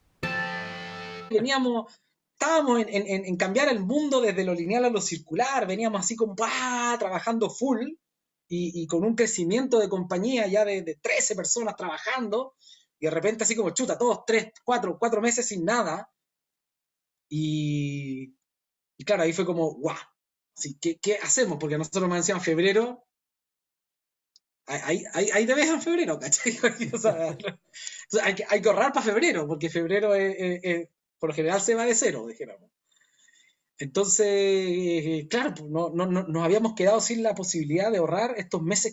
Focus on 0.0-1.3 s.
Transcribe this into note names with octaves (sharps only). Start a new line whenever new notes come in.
F3 A4 C5 G5 A5